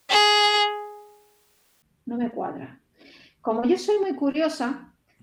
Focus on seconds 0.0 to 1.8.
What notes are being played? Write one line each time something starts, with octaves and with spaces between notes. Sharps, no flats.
G#4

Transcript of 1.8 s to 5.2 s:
no me cuadra. Como yo soy muy curiosa.